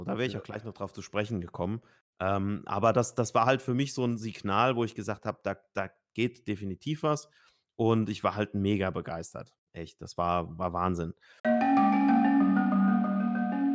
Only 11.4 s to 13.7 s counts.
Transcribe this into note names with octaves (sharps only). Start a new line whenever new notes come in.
A#3 D#5
C#4 G5
G#3 G5
C#4 G#5
A#3 G5
C#4
G3
B3
G3
A#3
G3
A#3
A#3
C#4